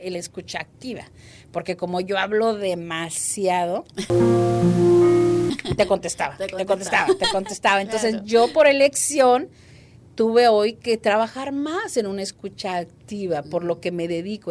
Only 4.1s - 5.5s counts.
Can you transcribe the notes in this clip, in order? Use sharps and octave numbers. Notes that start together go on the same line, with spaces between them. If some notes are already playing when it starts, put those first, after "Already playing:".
Already playing: A#2 C5
A#3
F3
D#4